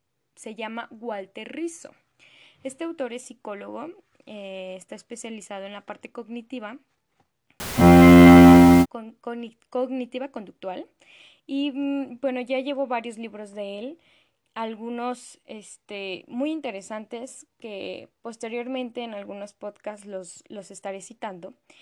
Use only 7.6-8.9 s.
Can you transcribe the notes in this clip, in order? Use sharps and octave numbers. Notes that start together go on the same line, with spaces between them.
F2 C4